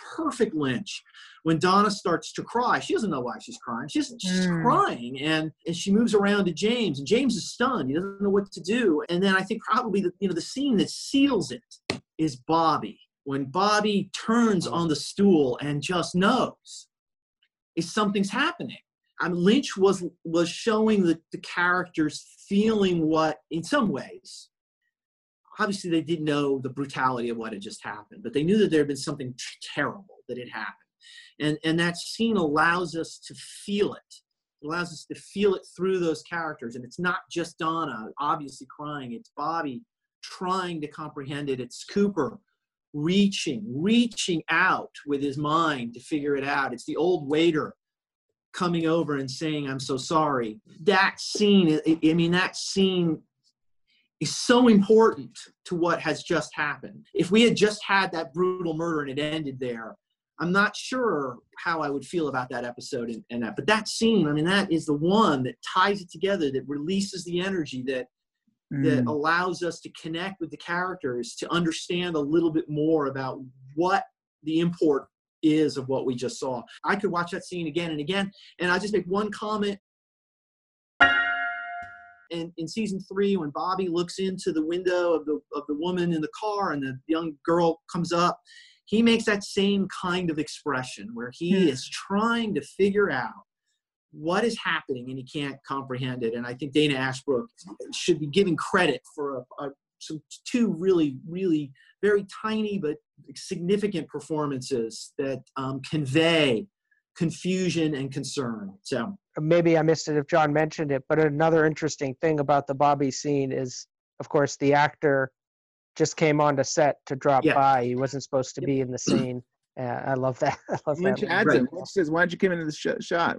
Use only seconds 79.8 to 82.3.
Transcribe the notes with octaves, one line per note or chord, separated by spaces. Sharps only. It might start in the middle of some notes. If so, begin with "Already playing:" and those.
F5 F6 F#6 G#6 A#6 F7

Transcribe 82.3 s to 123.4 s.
And in season three, when Bobby looks into the window of the of the woman in the car, and the young girl comes up, he makes that same kind of expression where he Hmm. is trying to figure out what is happening and he can't comprehend it. And I think Dana Ashbrook should be given credit for a, a, some two really, really very tiny but significant performances that um, convey confusion and concern. So maybe I missed it if John mentioned it, but another interesting thing about the Bobby scene is, of course, the actor just came onto set to drop Yeah. by. He wasn't supposed to be in the scene. Uh, I love that. I love Lynch that. adds Right. it. Lynch says, "Why don't you come into the sh- shot?